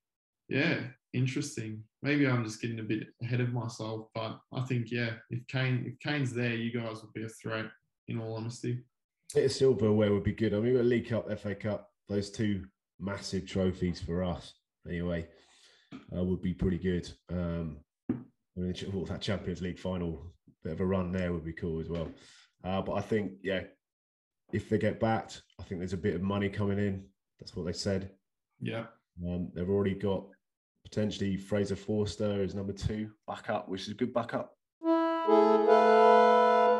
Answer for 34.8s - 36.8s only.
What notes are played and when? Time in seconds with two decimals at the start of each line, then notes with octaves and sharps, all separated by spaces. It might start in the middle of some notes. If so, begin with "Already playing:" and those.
34.84 E4
35.27 A3 G#4 A4
35.67 A3 A4 B4 F5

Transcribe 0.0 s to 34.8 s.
yeah, interesting. Maybe I'm just getting a bit ahead of myself, but I think, yeah, if Kane if Kane's there, you guys will be a threat, in all honesty. bit of silverware would be good. I mean, we've got League Cup, FA Cup, those two massive trophies for us, anyway, uh, would be pretty good. Um, I mean, well, that Champions League final, bit of a run there would be cool as well. Uh, but I think, yeah, if they get backed, I think there's a bit of money coming in. That's what they said. Yeah. Um, they've already got potentially Fraser Forster as number two backup, which is a good backup